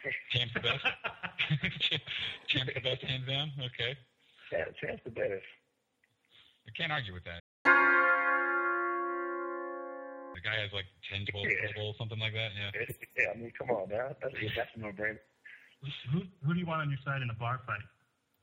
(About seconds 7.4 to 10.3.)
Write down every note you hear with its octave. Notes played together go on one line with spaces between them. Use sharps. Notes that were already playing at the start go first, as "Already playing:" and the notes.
C#4 F4 C5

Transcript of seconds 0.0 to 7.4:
Champ's the best. Champ's the best, hands down. Okay, Champ's, Champ's the best. I can't argue with that.